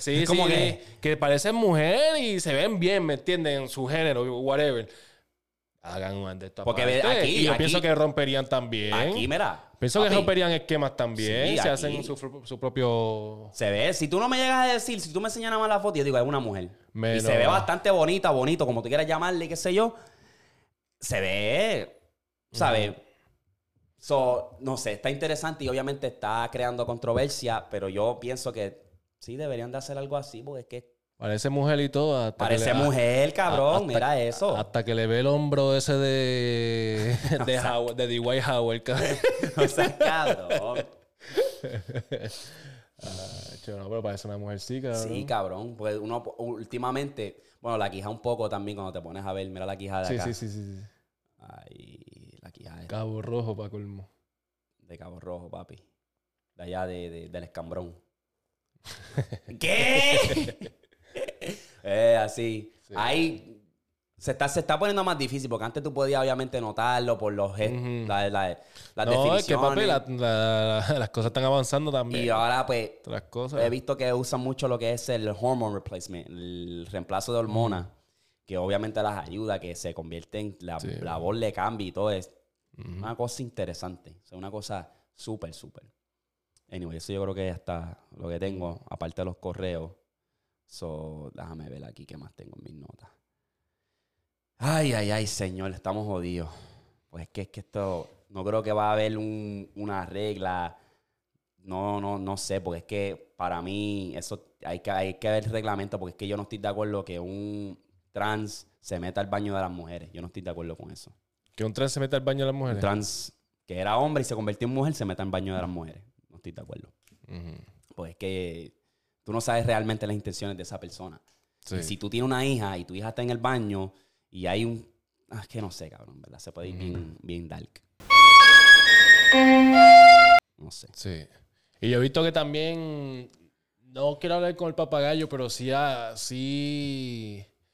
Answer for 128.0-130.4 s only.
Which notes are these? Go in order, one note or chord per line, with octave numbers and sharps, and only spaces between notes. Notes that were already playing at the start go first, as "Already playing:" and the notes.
C#6
G#6
A#6
C4
F5